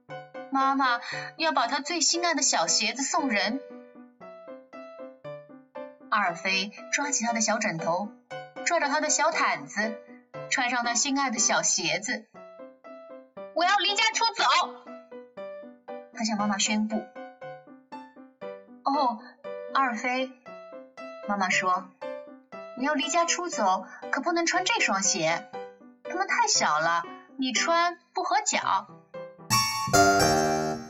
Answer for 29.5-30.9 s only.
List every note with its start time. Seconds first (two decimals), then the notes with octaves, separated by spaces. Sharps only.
29.51 A5 A#5 C#6 D6
29.94 G2 F5
30.20 D#2 G5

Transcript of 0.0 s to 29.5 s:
妈妈要把他最心爱的小鞋子送人。二飞抓起他的小枕头，拽着他的小毯子，穿上他心爱的小鞋子。我要离家出走。他向妈妈宣布：“哦，阿尔菲，妈妈说，你要离家出走，可不能穿这双鞋，它们太小了，你穿不合脚。